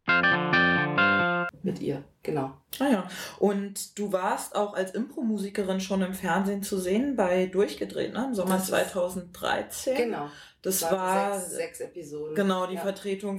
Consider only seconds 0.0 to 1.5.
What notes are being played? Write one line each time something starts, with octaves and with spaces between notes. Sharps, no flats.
F2 C5 F5
D5 G5
D3 F3
F2 D5 G5
D3 F3
G2 C5 F5
F3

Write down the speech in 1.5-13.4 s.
mit ihr, genau. Ah ja. Und du warst auch als Impro-Musikerin schon im Fernsehen zu sehen bei Durchgedreht, ne? Im Sommer Das ist- 2013. Genau. Das war war sechs, sechs Episoden. genau die ja. Vertretung